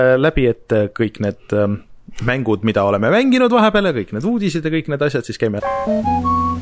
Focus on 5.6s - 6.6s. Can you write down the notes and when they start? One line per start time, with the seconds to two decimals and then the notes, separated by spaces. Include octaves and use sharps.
5.62 C#5 G5 C6
5.87 A3 D#5
6.03 F2 B3 G#5
6.23 C#6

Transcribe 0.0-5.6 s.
läbi, et kõik need mängud, mida oleme mänginud vahepeal ja kõik need uudised ja kõik need asjad, siis käime